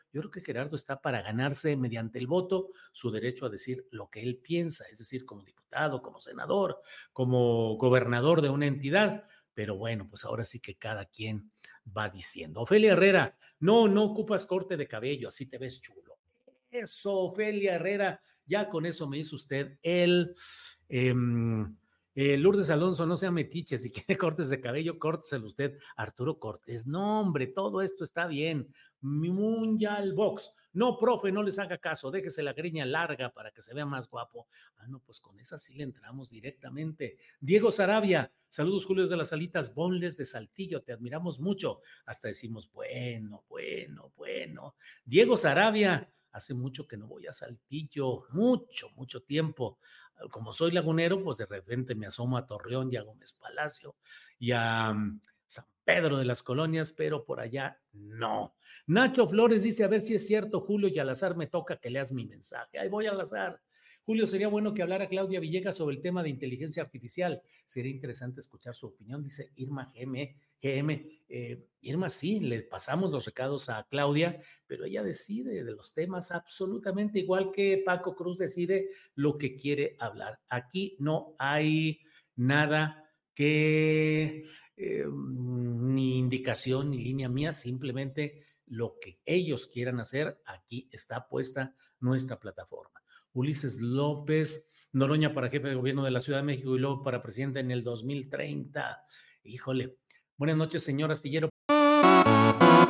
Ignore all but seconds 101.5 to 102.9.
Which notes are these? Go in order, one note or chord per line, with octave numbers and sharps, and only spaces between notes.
D4
F#3 C#4 E4
A2 C#4
E3 F3 B3 C#4